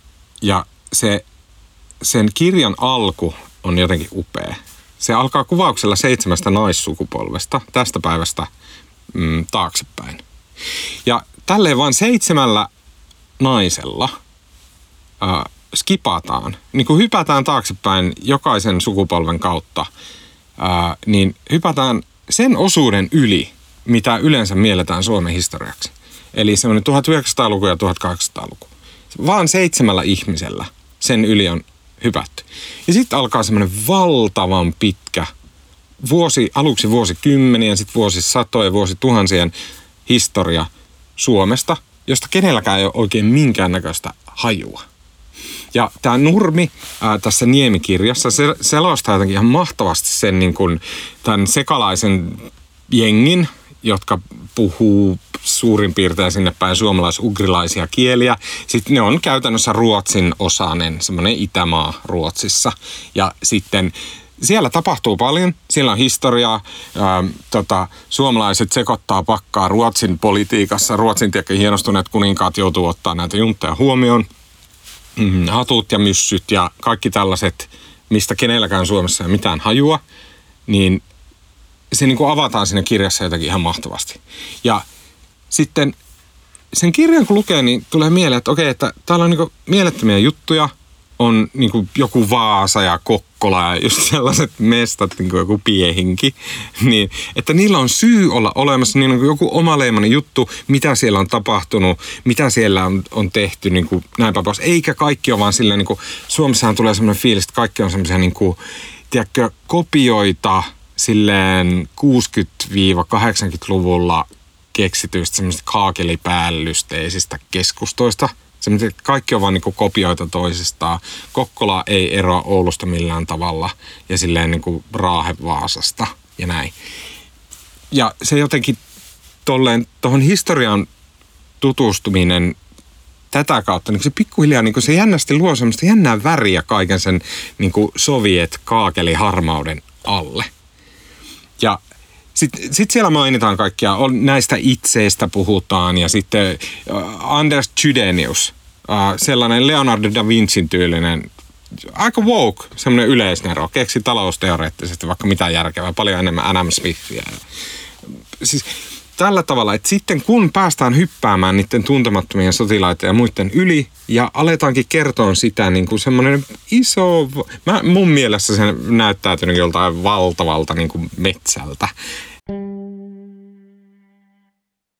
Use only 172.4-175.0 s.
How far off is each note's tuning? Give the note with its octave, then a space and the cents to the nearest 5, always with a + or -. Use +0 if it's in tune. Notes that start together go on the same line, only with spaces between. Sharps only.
G3 +20